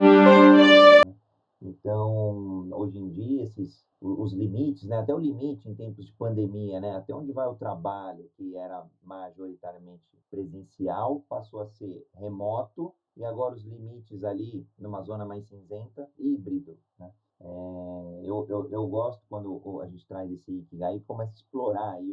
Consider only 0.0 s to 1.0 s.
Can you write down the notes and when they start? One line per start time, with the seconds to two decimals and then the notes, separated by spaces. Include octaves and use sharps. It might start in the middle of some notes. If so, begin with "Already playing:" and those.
Already playing: G3 D4
0.25 C5
0.57 D5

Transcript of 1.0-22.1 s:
Né? Então, hoje em dia, esses, os limites, né, até o limite em tempos de pandemia, né, até onde vai o trabalho, que era majoritariamente presencial, passou a ser remoto, e agora os limites ali, numa zona mais cinzenta, híbrido. Né? É, eu, eu, eu, gosto quando a gente traz esse Ikigai e começa a explorar aí